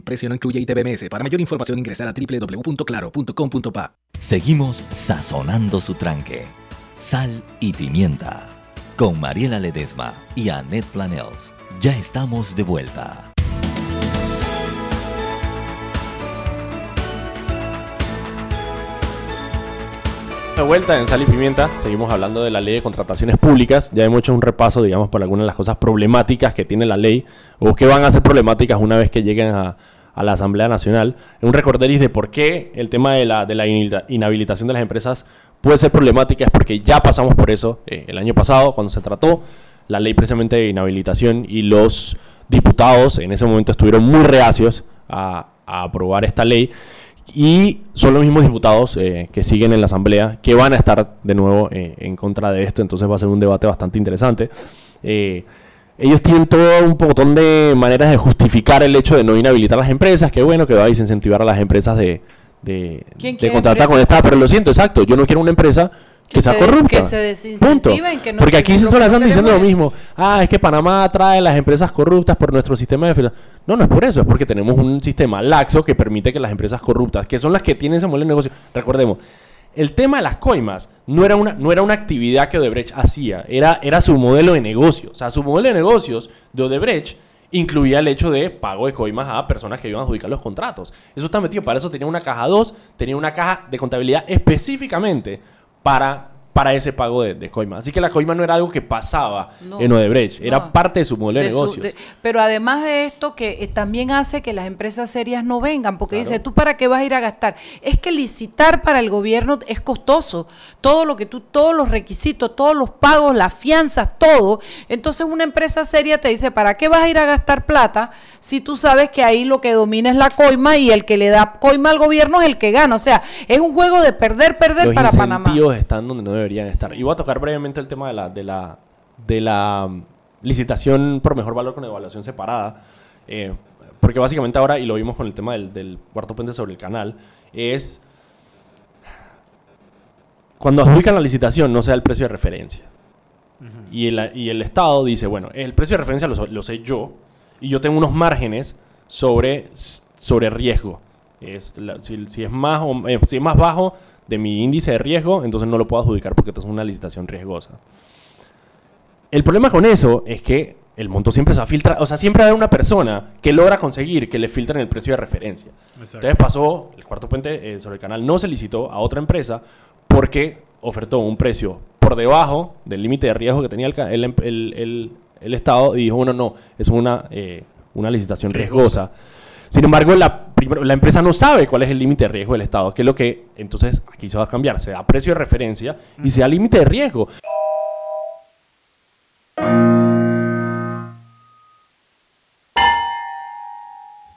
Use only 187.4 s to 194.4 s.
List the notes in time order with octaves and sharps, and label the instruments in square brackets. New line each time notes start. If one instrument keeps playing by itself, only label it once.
[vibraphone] D#5 E5 G5 B5
[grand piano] A#2 F3 D#4
G5 G#5 A#5 A6 C7 F#7